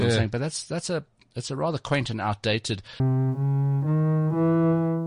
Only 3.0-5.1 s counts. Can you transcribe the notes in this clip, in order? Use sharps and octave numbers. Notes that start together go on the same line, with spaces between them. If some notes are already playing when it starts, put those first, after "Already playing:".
Already playing: C3
C#3
D#3
E3